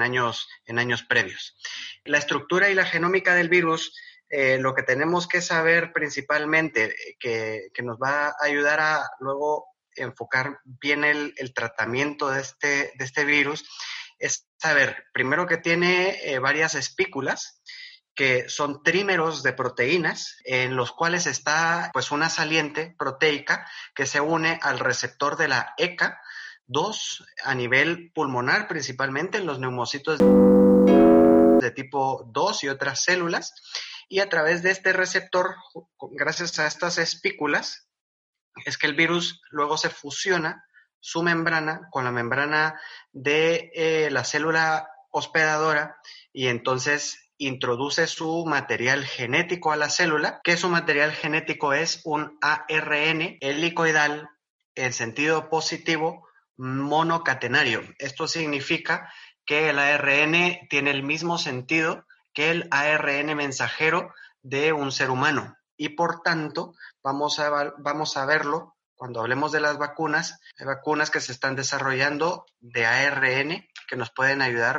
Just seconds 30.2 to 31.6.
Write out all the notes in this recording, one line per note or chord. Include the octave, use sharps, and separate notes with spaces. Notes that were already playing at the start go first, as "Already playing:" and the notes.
Already playing: G3 B3 D4 F#4 B4
B3 E4 G#4 C#5 F5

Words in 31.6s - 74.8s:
de tipo 2 y otras células. Y a través de este receptor gracias a estas espículas es que el virus luego se fusiona su membrana con la membrana de eh, la célula hospedadora y entonces introduce su material genético a la célula, que su material genético es un ARN helicoidal en sentido positivo monocatenario. Esto significa que el ARN tiene el mismo sentido que el ARN mensajero de un ser humano y por tanto vamos a, vamos a verlo cuando hablemos de las vacunas, hay vacunas que se están desarrollando de ARN que nos pueden ayudar